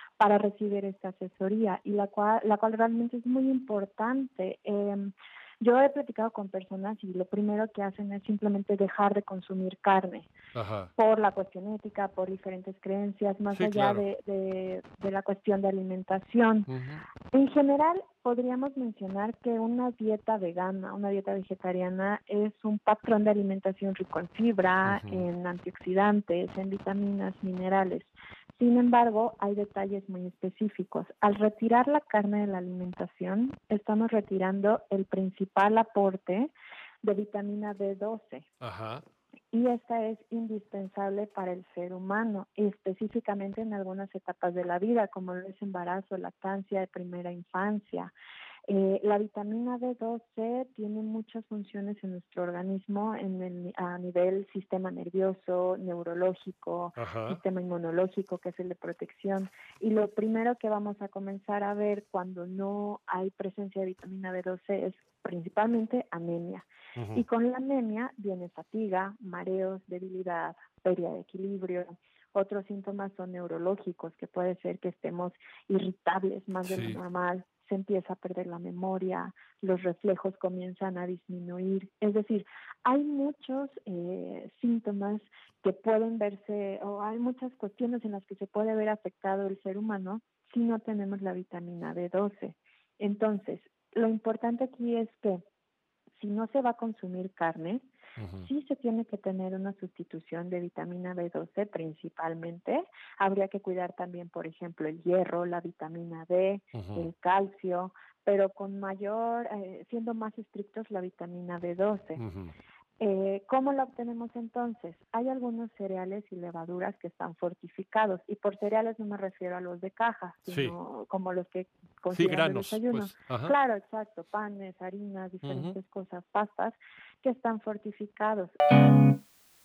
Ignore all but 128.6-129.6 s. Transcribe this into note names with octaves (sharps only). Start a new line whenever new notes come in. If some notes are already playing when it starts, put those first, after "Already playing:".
Already playing: D5 F#5
C#3 G#3 B3